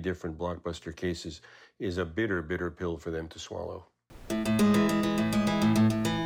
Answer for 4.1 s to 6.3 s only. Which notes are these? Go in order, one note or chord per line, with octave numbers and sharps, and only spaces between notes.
A2
A2
G#3
E3
G#3
E3
A2
G#3
E3
A2
A2
A2
E3